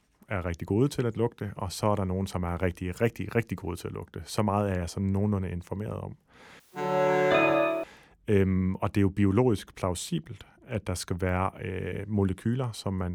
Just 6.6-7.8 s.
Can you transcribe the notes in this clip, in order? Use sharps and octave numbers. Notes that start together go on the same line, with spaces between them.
D3 F#3
E4 D5 D#6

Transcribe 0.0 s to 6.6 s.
er rigtig gode til at lugte, og så er der nogen, som er rigtig, rigtig, rigtig gode til at lugte. Så meget er jeg sådan nogenlunde informeret om.